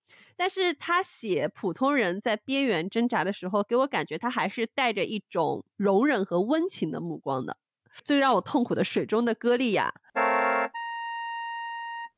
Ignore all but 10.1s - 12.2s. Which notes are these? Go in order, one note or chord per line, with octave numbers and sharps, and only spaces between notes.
A3 C4 A#4 C#5 F5 A5
A#5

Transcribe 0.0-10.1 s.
但是他写普通人在边缘挣扎的时候，给我感觉他还是带着一种容忍和温情的目光的。最让我痛苦的水中的歌利亚，